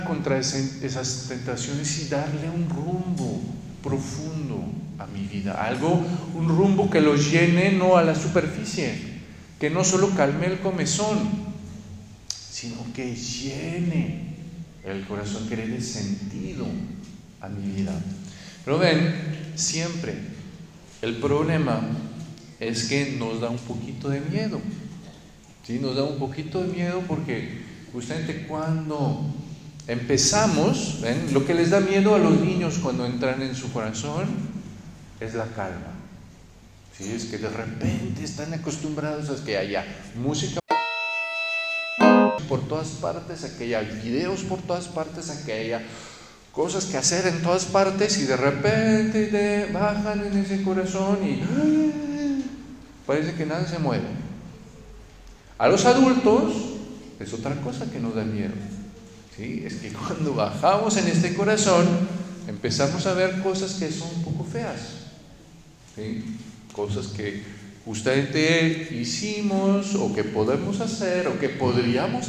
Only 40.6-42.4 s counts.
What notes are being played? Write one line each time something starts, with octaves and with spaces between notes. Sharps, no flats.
A#4 E5
G#3 B3 D#4 C5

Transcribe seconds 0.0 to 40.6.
contra esas tentaciones y darle un rumbo profundo a mi vida. Algo, un rumbo que lo llene no a la superficie, que no solo calme el comezón, sino que llene el corazón, que le dé sentido a mi vida. Pero ven, siempre el problema es que nos da un poquito de miedo. ¿sí? Nos da un poquito de miedo porque justamente cuando empezamos, lo que les da miedo a los niños cuando entran en su corazón es la calma. ¿sí? Es que de repente están acostumbrados a que haya música